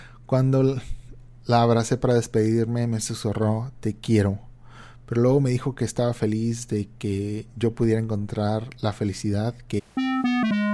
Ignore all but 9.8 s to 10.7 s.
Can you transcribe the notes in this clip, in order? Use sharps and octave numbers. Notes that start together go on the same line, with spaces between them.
C4
B3
A3
G#3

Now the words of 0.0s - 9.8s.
Cuando la abracé para despedirme, me susurró, te quiero. Pero luego me dijo que estaba feliz de que yo pudiera encontrar la felicidad que